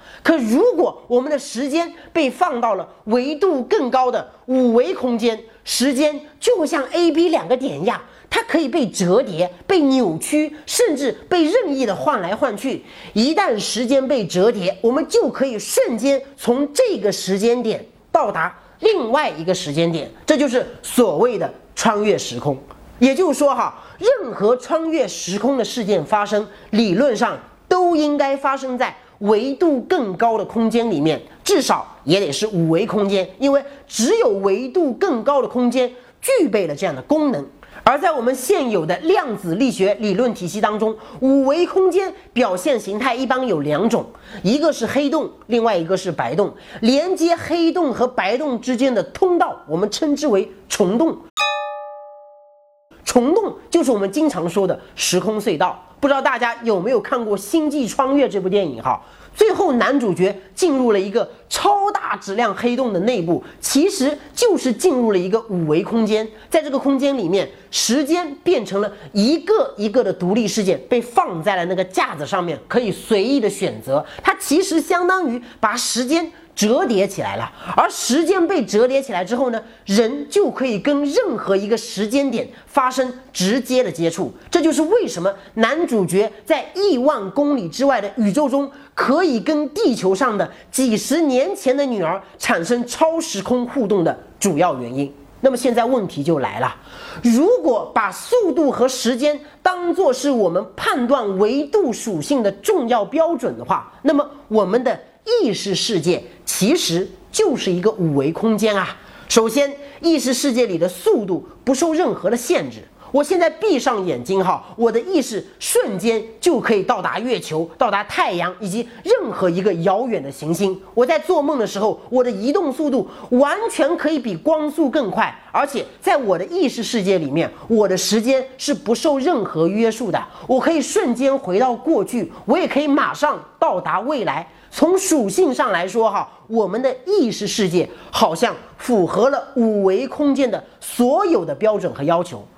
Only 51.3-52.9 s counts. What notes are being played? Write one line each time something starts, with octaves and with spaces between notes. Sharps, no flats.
D5 G#5 D6 D#6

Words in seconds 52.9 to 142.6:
虫洞就是我们经常说的时空隧道。不知道大家有没有看过《星际穿越》这部电影？哈。最后，男主角进入了一个超大质量黑洞的内部，其实就是进入了一个五维空间。在这个空间里面，时间变成了一个一个的独立事件，被放在了那个架子上面，可以随意的选择。它其实相当于把时间折叠起来了，而时间被折叠起来之后呢，人就可以跟任何一个时间点发生直接的接触。这就是为什么男主角在亿万公里之外的宇宙中可以跟地球上的几十年前的女儿产生超时空互动的主要原因。那么现在问题就来了，如果把速度和时间当作是我们判断维度属性的重要标准的话，那么我们的意识世界其实就是一个五维空间啊。首先，意识世界里的速度不受任何的限制。我现在闭上眼睛哈，我的意识瞬间就可以到达月球、到达太阳以及任何一个遥远的行星。我在做梦的时候，我的移动速度完全可以比光速更快，而且在我的意识世界里面，我的时间是不受任何约束的。我可以瞬间回到过去，我也可以马上到达未来。从属性上来说哈，我们的意识世界好像符合了五维空间的所有的标准和要求。